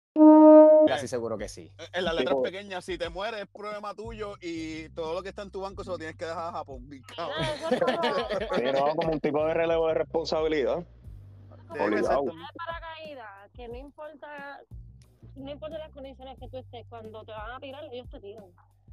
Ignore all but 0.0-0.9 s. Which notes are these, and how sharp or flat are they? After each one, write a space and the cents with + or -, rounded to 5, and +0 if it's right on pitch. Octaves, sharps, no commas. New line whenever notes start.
D#4 -15